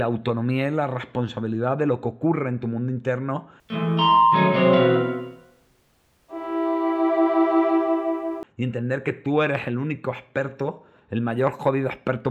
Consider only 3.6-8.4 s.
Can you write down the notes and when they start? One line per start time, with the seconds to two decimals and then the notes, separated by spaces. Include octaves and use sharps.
3.70 E3 G#3 A3
3.99 A#5 C6
4.32 D#3 F#3 G#3 A3 C#4 D#4
4.53 C3 F#3 G#3 C4 C5 C#5
4.73 E2 B2 C4 F#4 B4 F5
6.32 E4 G4